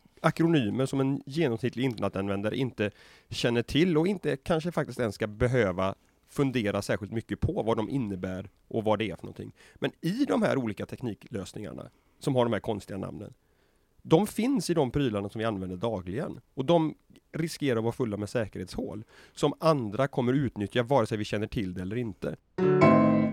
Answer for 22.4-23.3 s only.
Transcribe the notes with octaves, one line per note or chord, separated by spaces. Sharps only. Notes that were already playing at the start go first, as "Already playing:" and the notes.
D3 F#3
A1 D#3 C4 E5 C6 C#7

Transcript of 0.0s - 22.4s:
akronymer som en genomsnittlig internetanvändare inte känner till och inte kanske faktiskt ens ska behöva fundera särskilt mycket på vad de innebär och vad det är för någonting. Men i de här olika tekniklösningarna som har de här konstiga namnen, de finns i de prylarna som vi använder dagligen och de riskerar att vara fulla med säkerhetshål som andra kommer utnyttja vare sig vi känner till det eller inte.